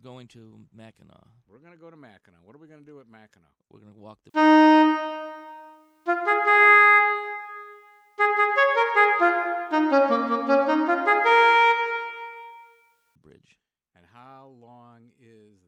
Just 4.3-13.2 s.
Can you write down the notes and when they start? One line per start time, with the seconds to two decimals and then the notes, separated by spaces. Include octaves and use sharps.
4.36 D#4
6.07 F4
6.27 G#4
6.46 G#4
8.19 G#4
8.38 G#4
8.57 C#5
8.76 A#4
8.96 G#4
9.20 F4
9.72 D#4
9.91 C#4
10.10 A#3
10.29 A#3
10.48 C#4
10.68 D#4
10.88 F4
11.07 G#4
11.25 A#4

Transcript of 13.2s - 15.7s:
bridge. And how long is